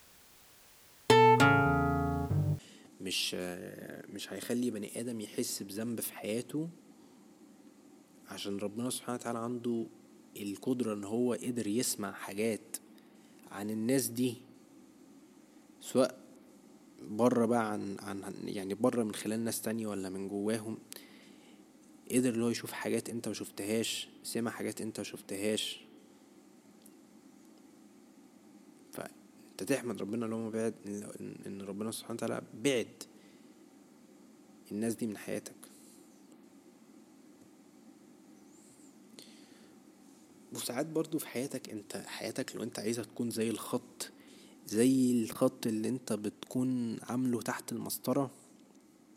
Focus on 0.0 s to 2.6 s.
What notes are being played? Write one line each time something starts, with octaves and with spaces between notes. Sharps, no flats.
B2 A4
A1 C#3
E2
G2 D3 D#3